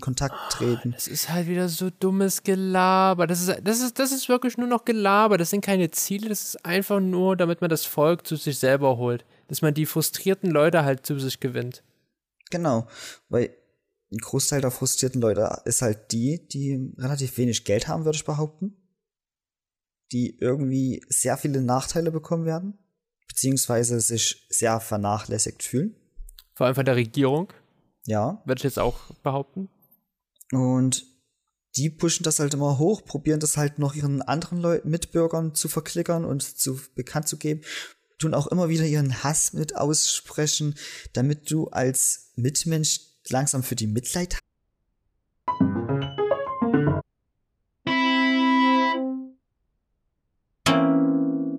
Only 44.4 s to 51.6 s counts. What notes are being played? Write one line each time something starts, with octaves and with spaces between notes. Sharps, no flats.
B5
G2
A#2
C#3
F#7
G#4
C#5
C6
A#3
D3
F#1
C4 E4
E3 A#3 C4 C#4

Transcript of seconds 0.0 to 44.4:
Kontakt treten. Das ist halt wieder so dummes Gelaber. Das ist, das ist, das ist wirklich nur noch Gelaber. Das sind keine Ziele, das ist einfach nur, damit man das Volk zu sich selber holt. Dass man die frustrierten Leute halt zu sich gewinnt. Genau, weil ein Großteil der frustrierten Leute ist halt die, die relativ wenig Geld haben, würde ich behaupten. Die irgendwie sehr viele Nachteile bekommen werden, beziehungsweise sich sehr vernachlässigt fühlen. Vor allem von der Regierung, Ja, würde ich jetzt auch behaupten. und die pushen das halt immer hoch, probieren das halt noch ihren anderen Leuten, Mitbürgern zu verklickern und zu bekannt zu geben, tun auch immer wieder ihren Hass mit aussprechen, damit du als Mitmensch langsam für die Mitleid